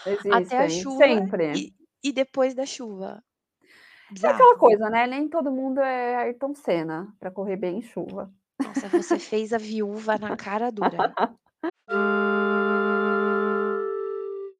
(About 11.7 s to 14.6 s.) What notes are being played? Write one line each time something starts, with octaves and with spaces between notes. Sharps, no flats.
G#3 G4 A4 F5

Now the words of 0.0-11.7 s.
Até a Existem, chuva sempre. e, e depois da chuva. É aquela coisa, né? Nem todo mundo é Ayrton Senna para correr bem em chuva. Nossa, você fez a viúva na cara dura.